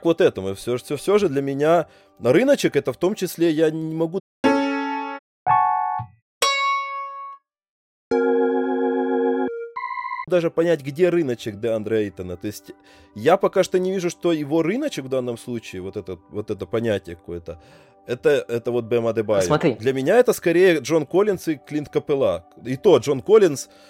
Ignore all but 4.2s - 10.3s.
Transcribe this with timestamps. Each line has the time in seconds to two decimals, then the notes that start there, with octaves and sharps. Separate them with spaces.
4.44 C#4 A4
5.47 F#5 G#5 A5 C#6
6.42 C#5
8.11 C4 F#4 A#4 G#5
9.76 B5 C6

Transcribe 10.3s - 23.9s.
даже понять, где рыночек для Андрея Эйтона. То есть я пока что не вижу, что его рыночек в данном случае, вот это, вот это понятие какое-то, это, это вот Бэм Адебайо. Смотри. Для меня это скорее Джон Коллинс и Клинт Капелла. И то Джон Коллинс